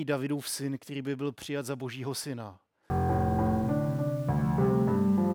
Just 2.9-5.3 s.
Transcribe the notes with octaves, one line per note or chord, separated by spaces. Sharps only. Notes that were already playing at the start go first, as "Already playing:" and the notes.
Already playing: F1 C3
A2
A2
C3
D3 D4
C3
D4
C3
D2 D3
F3
C3 G3
A3
G2 A3
G3
F3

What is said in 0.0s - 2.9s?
Davidův syn, který by byl přijat za božího syna.